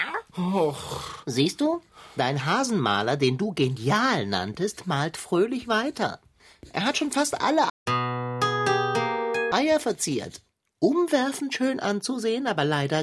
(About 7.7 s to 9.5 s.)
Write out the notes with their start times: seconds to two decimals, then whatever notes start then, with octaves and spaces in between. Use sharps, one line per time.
7.87 B2
8.41 G#4
8.66 G4
8.95 A#3
9.34 G#5